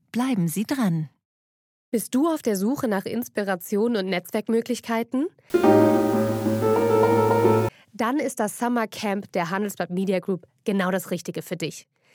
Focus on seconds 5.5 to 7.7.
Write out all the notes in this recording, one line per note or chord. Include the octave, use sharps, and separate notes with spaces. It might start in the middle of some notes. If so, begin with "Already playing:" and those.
F4
A2 D#4 G4
A2
A2
A2
A2
A2
A2 A4
A2 A#4
A4
A2
A#4
A2
A4
A2 A#4
A2 F4 A4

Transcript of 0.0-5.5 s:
Bleiben Sie dran. Bist du auf der Suche nach Inspiration und Netzwerkmöglichkeiten?